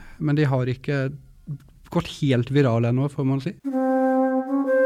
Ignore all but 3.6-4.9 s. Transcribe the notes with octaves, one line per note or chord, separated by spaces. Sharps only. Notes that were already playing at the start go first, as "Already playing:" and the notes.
C#4
C4
C#4
C5